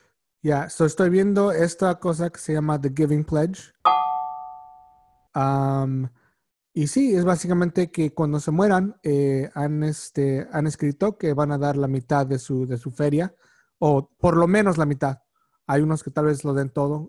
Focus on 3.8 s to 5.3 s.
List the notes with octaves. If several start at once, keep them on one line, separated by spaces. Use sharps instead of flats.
F#5 A5 D6 D#6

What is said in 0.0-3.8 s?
Ya, so estoy viendo esta cosa que se llama The Giving Pledge.